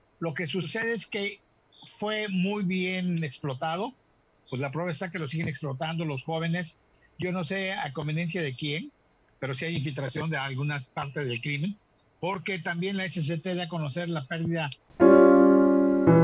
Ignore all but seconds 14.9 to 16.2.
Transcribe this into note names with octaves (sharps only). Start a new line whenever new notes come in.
G3 C#4 F4
E3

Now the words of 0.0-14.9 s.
Lo que sucede es que fue muy bien explotado, pues la prueba está que lo siguen explotando los jóvenes. Yo no sé a conveniencia de quién, pero si hay infiltración de alguna parte del crimen. Porque también la SCT da a conocer la pérdida